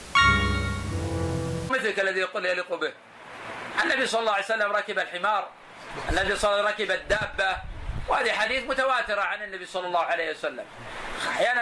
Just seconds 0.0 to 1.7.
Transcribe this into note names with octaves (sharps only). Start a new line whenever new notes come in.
C#2 G2 C#6 F6 A#6
F2 C3 E3